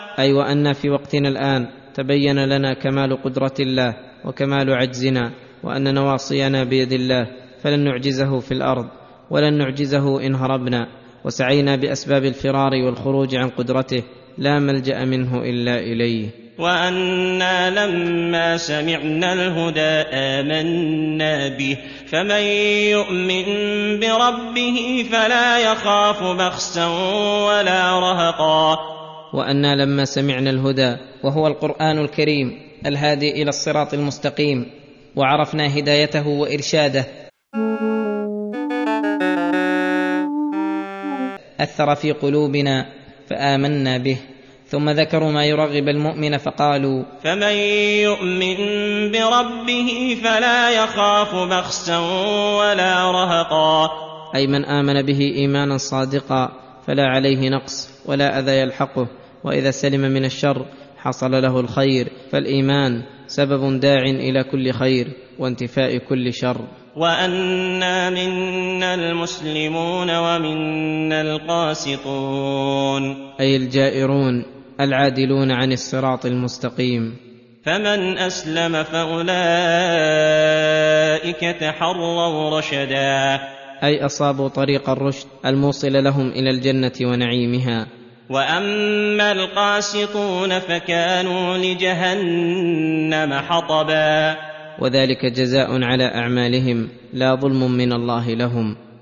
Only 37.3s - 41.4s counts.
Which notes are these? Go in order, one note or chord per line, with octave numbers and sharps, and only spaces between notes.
A3 C#4
A3
G#3
B3 D4
B3
A3
G#3
F#3
F3
F#3
G3 D#4
D4
C#4
C4